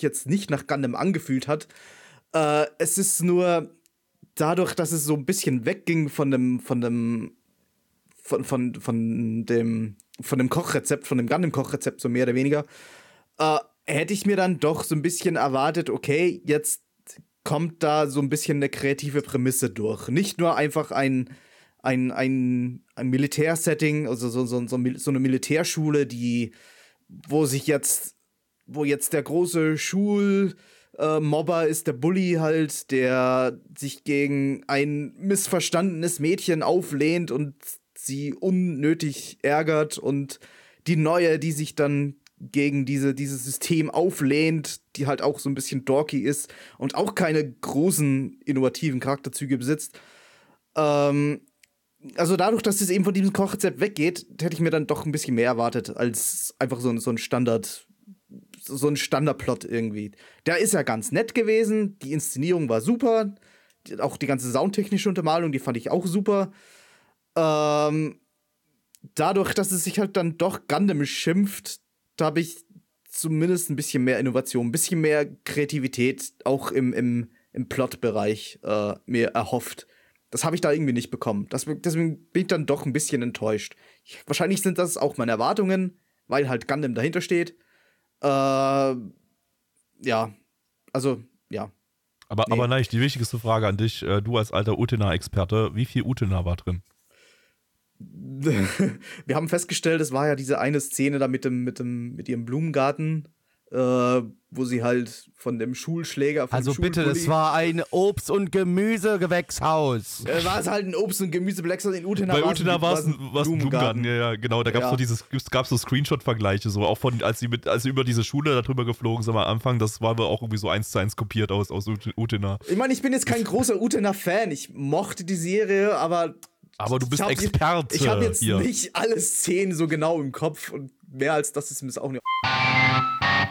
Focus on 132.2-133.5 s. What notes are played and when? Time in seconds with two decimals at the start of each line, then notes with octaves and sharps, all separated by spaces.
132.25 C6
132.44 A2 C3 F#6
132.59 D7
132.74 C7
132.93 E6
133.22 G2 C#3 A#6